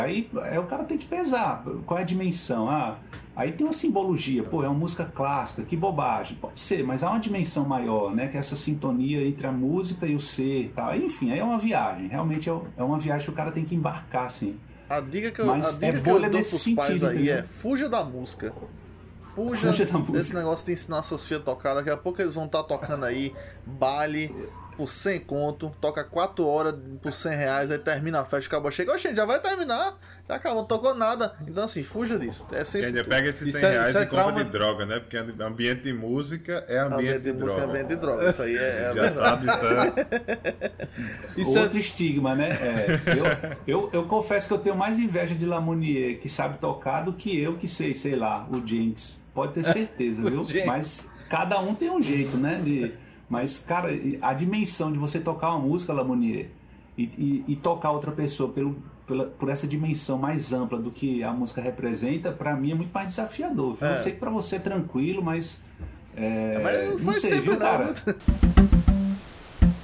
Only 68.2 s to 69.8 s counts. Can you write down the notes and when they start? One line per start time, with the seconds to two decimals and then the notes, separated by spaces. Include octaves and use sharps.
68.28 G3
68.43 F3
68.57 G3
68.72 F3
68.88 G3
69.62 F3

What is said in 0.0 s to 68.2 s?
Aí, aí o cara tem que pesar. Qual é a dimensão? Ah, aí tem uma simbologia. Pô, é uma música clássica. Que bobagem. Pode ser, mas há uma dimensão maior, né? Que é essa sintonia entre a música e o ser. Tal. Enfim, aí é uma viagem. Realmente é, é uma viagem que o cara tem que embarcar, assim. A dica que eu, a dica é que eu dou pros sentido, pais aí entendeu? é fuja da música fuja, fuja desse negócio de ensinar seus filhos a tocar. Daqui a pouco eles vão estar tá tocando aí baile por 100 conto, toca 4 horas por 100 reais, aí termina a festa, acaba chega, oxe, já vai terminar, já acabou, não tocou nada. Então assim, fuja disso. É sempre. ainda pega esses 100 é- reais é, e compra trauma... de droga, né? Porque ambiente de música é ambiente, ambiente de, de música é ambiente de droga. Isso aí é. é já sabe, isso é. isso Outro estigma, né? eu, eu, eu confesso que eu tenho mais inveja de Lamonier, que sabe tocar, do que eu que sei, sei lá, o Jinx. Pode ter certeza, viu? Mas cada um tem um jeito, né? De, mas, cara, a dimensão de você tocar uma música, Lamonier, e, e, e tocar outra pessoa pelo, pela, por essa dimensão mais ampla do que a música representa, para mim é muito mais desafiador. É. Eu sei que para você é tranquilo, mas é, mas não, não sei, viu, cara?